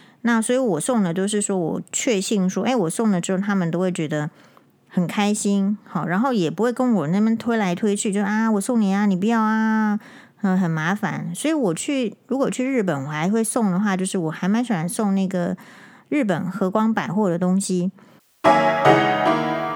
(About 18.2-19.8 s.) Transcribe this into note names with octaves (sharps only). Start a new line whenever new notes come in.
D#3 F#3 A#3 C#4 E5 G#5
C#3 E3 G#3 D#4 D#5 F#5
D#3 A#3 E4